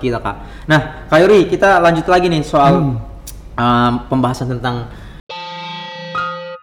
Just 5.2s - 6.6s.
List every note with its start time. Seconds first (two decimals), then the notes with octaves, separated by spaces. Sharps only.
5.30 C5 A5
6.15 D#6 F6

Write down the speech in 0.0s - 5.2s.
kita Kak. Nah Kak Yori kita lanjut lagi nih soal um, pembahasan tentang